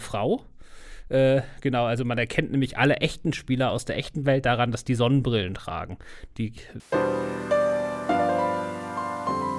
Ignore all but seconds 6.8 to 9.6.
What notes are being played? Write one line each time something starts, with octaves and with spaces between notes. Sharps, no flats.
E2 B2 G3 B3 D4 C5
D5
G2 F3 B3 D4 F5
D5
C5
B5
C6
F2 D3 G3 C4 C6
B5